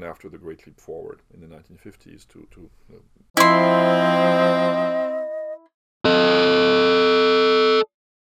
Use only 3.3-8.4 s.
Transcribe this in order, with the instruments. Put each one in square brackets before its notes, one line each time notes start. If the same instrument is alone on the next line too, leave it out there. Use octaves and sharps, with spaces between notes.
[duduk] F3 [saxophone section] C4 [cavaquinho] E4 C6 [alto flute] D#5
[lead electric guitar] A4 D#5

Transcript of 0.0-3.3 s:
after the Great Leap Forward in the 1950s to to you know,